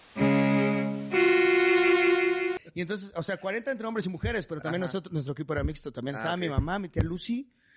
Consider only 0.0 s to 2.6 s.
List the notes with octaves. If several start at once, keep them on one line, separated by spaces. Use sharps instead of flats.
C#3 G#3
F4 F#4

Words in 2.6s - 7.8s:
Y entonces, o sea, 40 entre hombres y mujeres, pero también Ajá. nosotros, nuestro equipo era mixto. También Ah, estaba mi mamá, mi tía Lucy,